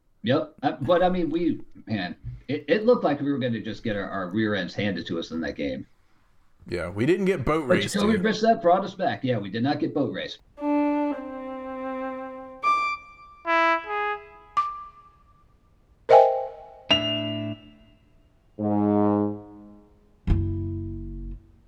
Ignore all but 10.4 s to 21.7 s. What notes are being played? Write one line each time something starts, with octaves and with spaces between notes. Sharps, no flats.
D4
C4
D6
E4
G#4
D6
A#4 C5 D#5 E5 G5 G#5
A2 D4 E5 F7
G#2
F#1 E4